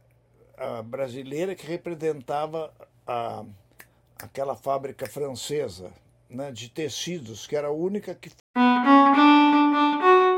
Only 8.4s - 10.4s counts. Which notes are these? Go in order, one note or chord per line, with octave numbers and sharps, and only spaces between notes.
B3
C#4
D4
D4
F#4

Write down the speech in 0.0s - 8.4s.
uh, brasileira que representava a, aquela fábrica francesa né, de tecidos, que era a única que